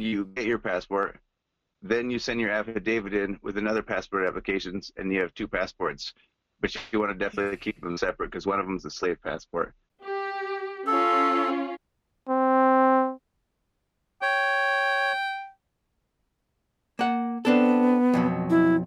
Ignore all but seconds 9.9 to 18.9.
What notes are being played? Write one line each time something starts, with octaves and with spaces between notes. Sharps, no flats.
G4
C#4 F4 A4
C4
C#5 G5
A#3 F#5
B3 C4 D4 A4
F2 B2 F#3
E4